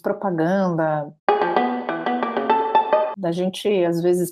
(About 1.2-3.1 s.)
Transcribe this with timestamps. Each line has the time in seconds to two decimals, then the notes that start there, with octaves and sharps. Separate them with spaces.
1.28 G#4
1.41 F3
1.56 B3
1.89 E3
2.06 B3
2.23 A#3
2.37 C#3
2.50 A4
2.75 A5
2.93 D#5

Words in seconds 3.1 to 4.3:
a gente às vezes